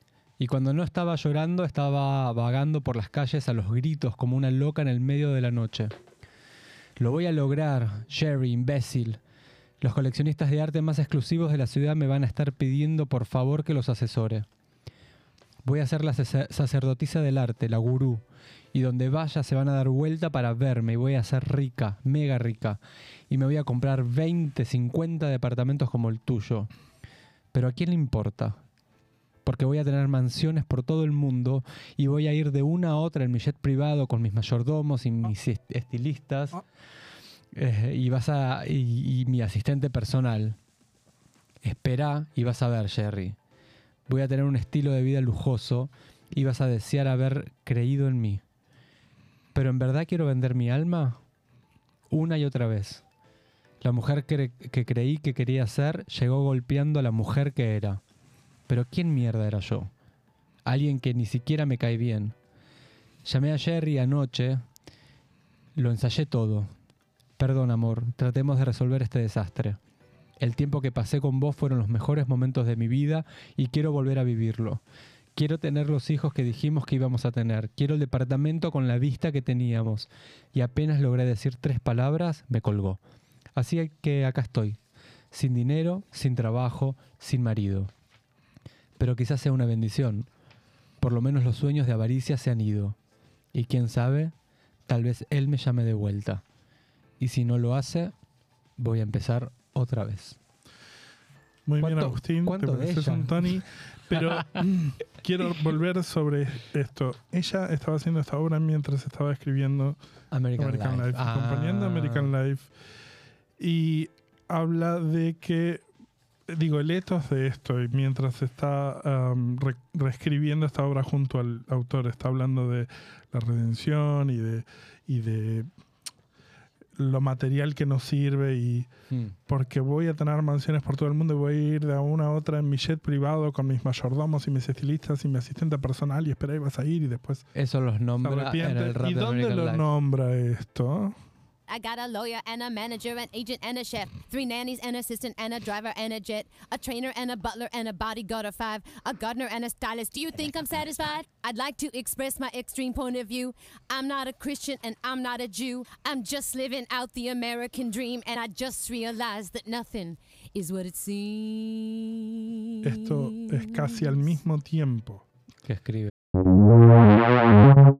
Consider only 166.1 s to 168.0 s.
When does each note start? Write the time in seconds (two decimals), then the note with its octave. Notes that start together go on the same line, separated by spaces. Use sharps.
166.34 F#2
166.45 F#2
166.58 G#2
166.70 A#2
167.04 G#2
167.17 A#2
167.29 B2
167.40 A#2
167.52 G#2
167.64 C#3
167.76 C#3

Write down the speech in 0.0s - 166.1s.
Y cuando no estaba llorando, estaba vagando por las calles a los gritos como una loca en el medio de la noche. Lo voy a lograr, Jerry, imbécil. Los coleccionistas de arte más exclusivos de la ciudad me van a estar pidiendo por favor que los asesore. Voy a ser la sacer- sacerdotisa del arte, la gurú, y donde vaya se van a dar vuelta para verme y voy a ser rica, mega rica, y me voy a comprar 20, 50 departamentos como el tuyo. Pero ¿a quién le importa? Porque voy a tener mansiones por todo el mundo y voy a ir de una a otra en mi jet privado con mis mayordomos y mis est- estilistas eh, y vas a y, y mi asistente personal. Espera y vas a ver, Jerry. Voy a tener un estilo de vida lujoso y vas a desear haber creído en mí. Pero en verdad quiero vender mi alma una y otra vez. La mujer que, que creí que quería ser llegó golpeando a la mujer que era. Pero ¿quién mierda era yo? Alguien que ni siquiera me cae bien. Llamé a Jerry anoche, lo ensayé todo. Perdón, amor, tratemos de resolver este desastre. El tiempo que pasé con vos fueron los mejores momentos de mi vida y quiero volver a vivirlo. Quiero tener los hijos que dijimos que íbamos a tener. Quiero el departamento con la vista que teníamos. Y apenas logré decir tres palabras, me colgó. Así que acá estoy. Sin dinero, sin trabajo, sin marido. Pero quizás sea una bendición. Por lo menos los sueños de avaricia se han ido. Y quién sabe, tal vez él me llame de vuelta. Y si no lo hace, voy a empezar otra vez. Muy bien, ¿Cuánto- Agustín. Te cuánto de pareces un Tony. Pero quiero volver sobre esto. Ella estaba haciendo esta obra mientras estaba escribiendo American, American Life. Life, acompañando Ah. American Life. Y habla de que, digo, el ethos de esto, y mientras está um, re- reescribiendo esta obra junto al autor, está hablando de la redención y de, y de lo material que nos sirve y Hmm. porque voy a tener mansiones por todo el mundo y voy a ir de una a otra en mi jet privado con mis mayordomos y mis estilistas y mi asistente personal y espera y vas a ir y después Eso los nombra en el rap ¿Y de dónde lo Life. nombra esto? I got a lawyer and a manager, an agent and a chef, three nannies, and an assistant and a driver and a jet, a trainer and a butler and a bodyguard of five, a gardener and a stylist. Do you think I'm satisfied? I'd like to express my extreme point of view. I'm not a Christian and I'm not a Jew. I'm just living out the American dream, and I just realized that nothing is what it seems. Esto es casi al mismo tiempo. Que escribe.